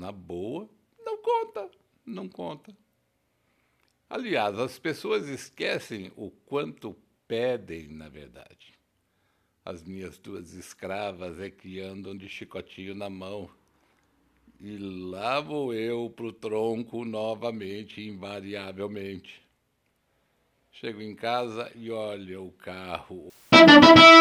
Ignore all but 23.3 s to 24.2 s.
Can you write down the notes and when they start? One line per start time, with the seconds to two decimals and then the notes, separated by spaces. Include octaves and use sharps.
23.53 E4
23.68 D4
23.82 E4
23.96 E4